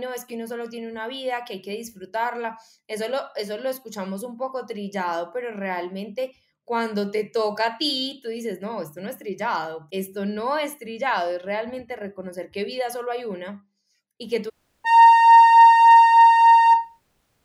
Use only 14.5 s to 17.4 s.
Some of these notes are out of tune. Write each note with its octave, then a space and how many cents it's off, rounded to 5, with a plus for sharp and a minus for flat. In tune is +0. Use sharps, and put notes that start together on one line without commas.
A#5 -20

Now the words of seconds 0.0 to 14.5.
no, es que uno solo tiene una vida, que hay que disfrutarla, eso lo, eso lo escuchamos un poco trillado, pero realmente cuando te toca a ti, tú dices, no, esto no es trillado, esto no es trillado, es realmente reconocer que vida solo hay una y que tú